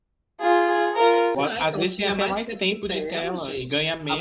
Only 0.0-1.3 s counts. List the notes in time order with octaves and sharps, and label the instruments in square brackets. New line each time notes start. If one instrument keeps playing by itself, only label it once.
[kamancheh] F4 [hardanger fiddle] G#4
[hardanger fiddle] G#4
[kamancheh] F4 [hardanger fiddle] A#4